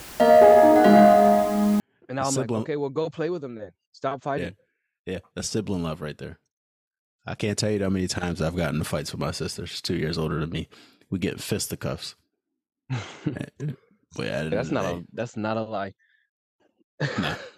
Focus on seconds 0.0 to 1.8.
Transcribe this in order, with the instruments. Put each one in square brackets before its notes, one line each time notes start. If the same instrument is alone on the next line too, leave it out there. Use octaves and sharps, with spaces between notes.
[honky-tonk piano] A#3 [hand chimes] D#5 F5
[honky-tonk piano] G#4
D#4
[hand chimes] F#5
[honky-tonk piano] G#3 [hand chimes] D#5 F5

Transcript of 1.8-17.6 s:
And now I'm like, "Okay, well, go play with them then. Stop fighting." Yeah, that's sibling love right there. I can't tell you how many times I've gotten in fights with my sister. She's two years older than me. We get fisticuffs. But yeah, that's not a that's not a lie. Nah.